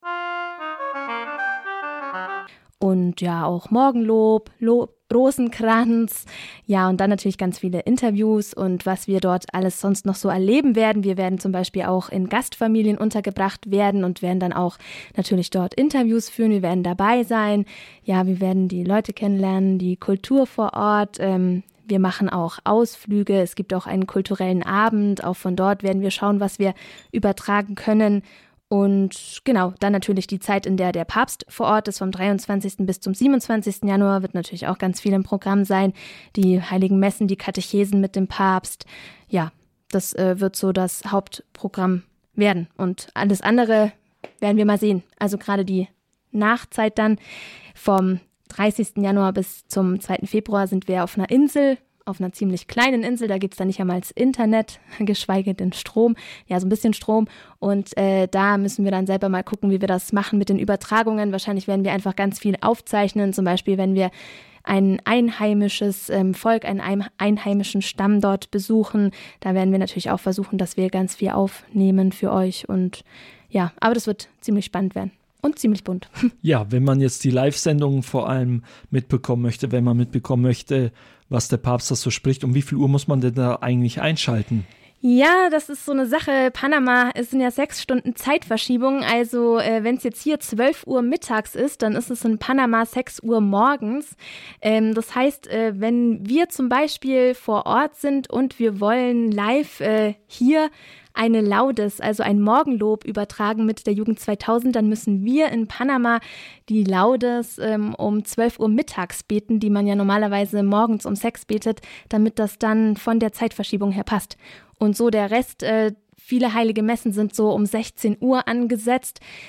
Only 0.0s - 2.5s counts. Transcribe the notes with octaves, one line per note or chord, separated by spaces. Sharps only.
F4
D#4
C#5
C#4
A#3
D4
G5
G4
D4
C#4
F#3
G4